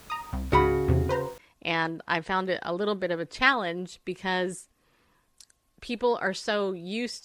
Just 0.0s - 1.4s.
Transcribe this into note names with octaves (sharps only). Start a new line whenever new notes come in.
A#5 D#6
C2
C#2 G#2 C#3 F#4 B5
E2 C3
B4 C5 A#5